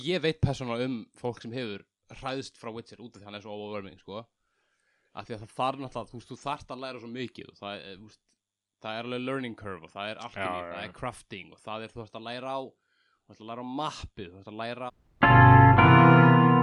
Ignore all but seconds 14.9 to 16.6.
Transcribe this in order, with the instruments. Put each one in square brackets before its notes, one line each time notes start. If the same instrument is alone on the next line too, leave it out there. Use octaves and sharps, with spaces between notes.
[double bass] G1 B2 [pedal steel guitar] C#4 F4 A4
[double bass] C3 E3 [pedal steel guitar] B3 F4 A#4